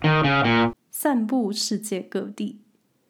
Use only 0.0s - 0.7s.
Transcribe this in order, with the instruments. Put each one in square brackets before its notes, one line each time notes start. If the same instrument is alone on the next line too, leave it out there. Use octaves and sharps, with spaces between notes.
[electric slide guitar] D#3
C#3
A#2